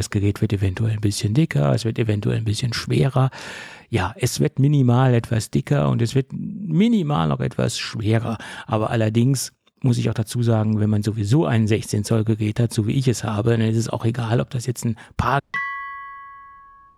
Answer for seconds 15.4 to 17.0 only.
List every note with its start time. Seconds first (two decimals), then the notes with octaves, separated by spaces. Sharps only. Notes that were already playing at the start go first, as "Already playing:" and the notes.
15.54 C#6 G#6 B6